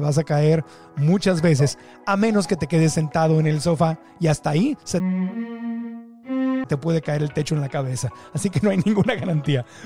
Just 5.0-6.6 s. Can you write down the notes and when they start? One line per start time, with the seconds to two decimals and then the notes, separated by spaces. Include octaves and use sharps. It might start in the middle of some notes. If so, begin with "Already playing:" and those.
Already playing: F#3
5.36 A#3
6.27 C4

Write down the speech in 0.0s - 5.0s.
vas a caer muchas veces, a menos que te quedes sentado en el sofá y hasta ahí se